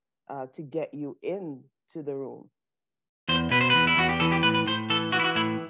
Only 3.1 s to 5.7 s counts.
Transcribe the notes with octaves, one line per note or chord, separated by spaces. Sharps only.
E2 C5
B2 B4
C5
E2 B4
E4
E2 F#4
G4
E3 A4
G4
A2 B4
B4
A2 C5
E3 A4
E3 F#4
E4
F#4
A2 E4